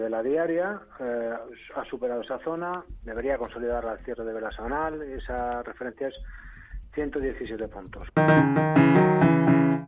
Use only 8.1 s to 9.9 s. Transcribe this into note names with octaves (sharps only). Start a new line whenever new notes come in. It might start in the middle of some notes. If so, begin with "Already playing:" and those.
D#3
D#3
C#3
D#3
C#3 E3
D#3 F#3
C#3 E3
C#3 E3